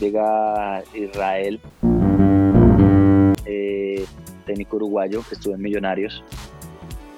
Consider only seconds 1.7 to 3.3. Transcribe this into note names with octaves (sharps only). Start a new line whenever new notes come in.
A#1 A#2
G2
G2
A#1 A#2
F2
G2
G2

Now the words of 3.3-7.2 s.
eh, técnico uruguayo, que estuvo en Millonarios.